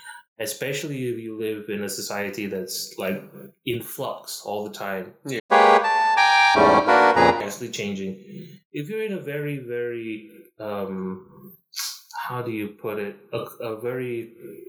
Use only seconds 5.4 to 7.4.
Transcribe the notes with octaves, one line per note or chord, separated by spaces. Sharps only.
G#3 A#3 G4 G#4 B4 C#5
A5
G5 G#5 A#5 D6
E2 G#2 G3 A3 C#4
A#3 D4 F#4 A#4 B4
F2 A#2 C#3 G#4 B4 A#5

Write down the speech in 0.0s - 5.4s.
Especially if you live in a society that's like in flux all the time, Yeah.